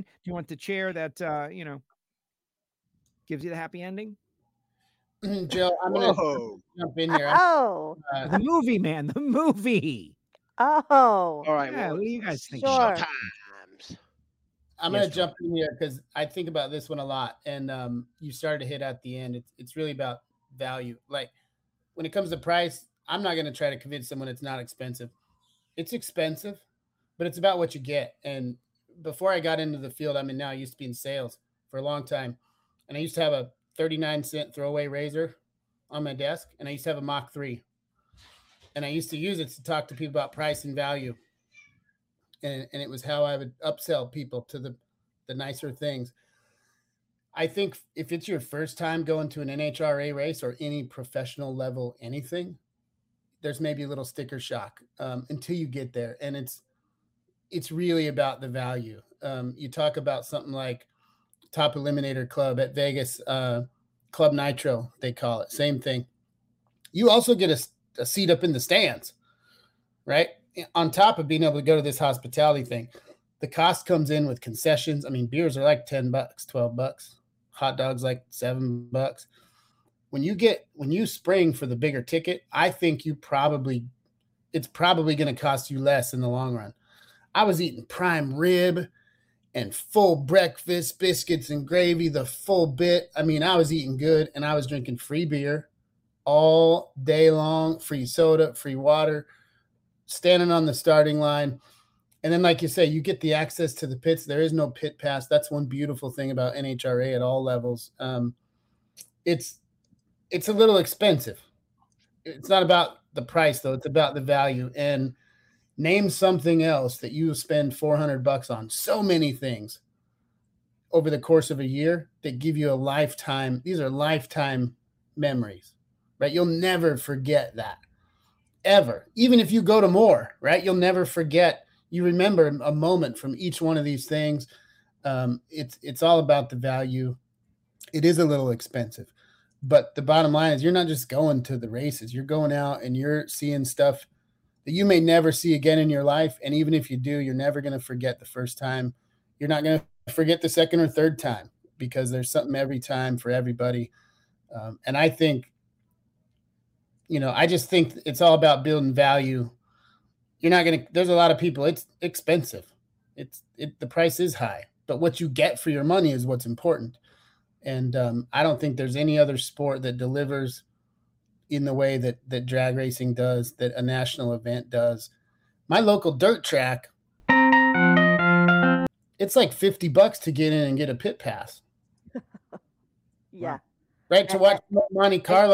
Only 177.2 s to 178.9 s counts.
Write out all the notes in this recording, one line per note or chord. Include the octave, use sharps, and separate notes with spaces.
C4 A#5
A#5
F3 F#5
D#5
F3 F5
F5
C4